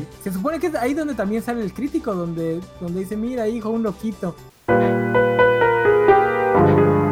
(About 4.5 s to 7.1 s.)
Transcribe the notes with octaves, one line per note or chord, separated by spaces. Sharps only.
A#2 G3 B4
B4
B4
A#4
G#4
G4
G2 D3 F3 G#3
G#4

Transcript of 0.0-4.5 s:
Se supone que es ahí donde también sale el crítico, donde, donde dice, mira, hijo, un loquito.